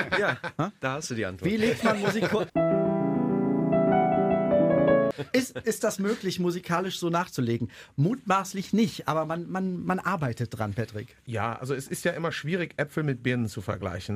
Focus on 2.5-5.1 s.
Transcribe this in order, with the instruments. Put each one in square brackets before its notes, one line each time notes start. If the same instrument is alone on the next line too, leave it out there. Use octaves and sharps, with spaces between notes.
[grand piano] E3 E5
G3
G3
C#3
B3
G3
C#3
E3
G3 E5
G3 F#5
G3
E5
G3
G3 E5
B3
D5
E3
C#5
C#3 D5
A3 C#5